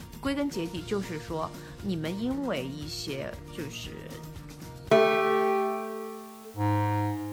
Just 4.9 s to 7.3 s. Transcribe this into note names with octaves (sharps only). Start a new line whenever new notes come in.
A3 G4
G#2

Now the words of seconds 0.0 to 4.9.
归根结底就是说，你们因为一些就是